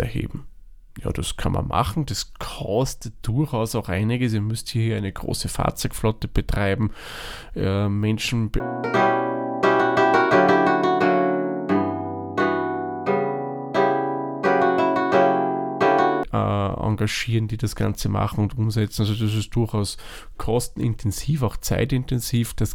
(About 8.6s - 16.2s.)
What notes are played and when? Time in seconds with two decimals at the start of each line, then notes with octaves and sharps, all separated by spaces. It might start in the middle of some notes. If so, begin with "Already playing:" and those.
Already playing: B2 A#3 C#4 E4 F#4
8.84 A#4
8.94 B2 G3 C#4 E4 G4
9.63 B2 G3 C#4 E4 G4
9.79 F#4
9.97 E4 G4
10.14 F#4 A#4
10.31 D3 F#3 A#3 C#4 E4 G4
10.48 E4 G4
10.66 F#4
10.83 F#4
11.01 D3 F#3 A#3 C#4 F#4
11.69 G2 E3 B3
12.37 G2 E3 B3 F#4
13.06 C#3 G3 B3
13.74 C#3 G3 B3 E4 G4
14.43 C#3 F#3 A#3 C#4 G4 B4
14.61 F#4
14.78 E4
14.96 F#4
15.12 C#3 F#3 A#3 C#4 E4 G4
15.81 D3 A#3 C#4 E4 G4
15.98 F#4